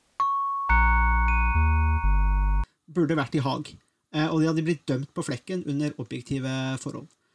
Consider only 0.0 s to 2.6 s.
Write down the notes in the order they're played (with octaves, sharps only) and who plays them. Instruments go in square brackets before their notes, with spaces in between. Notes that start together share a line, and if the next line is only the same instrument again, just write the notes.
[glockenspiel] C#6
[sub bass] A#1 [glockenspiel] A#5 F#6 C#7
[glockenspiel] D#7
[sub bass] D#2
G1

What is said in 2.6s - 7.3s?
burde vært i Haag. Eh, og de hadde blitt dømt på flekken under objektive forhold.